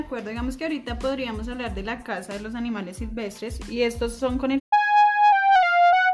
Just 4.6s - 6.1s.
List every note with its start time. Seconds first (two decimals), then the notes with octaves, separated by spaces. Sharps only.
4.72 G#5
5.32 G5
5.56 F#5
5.63 F5
5.93 F#5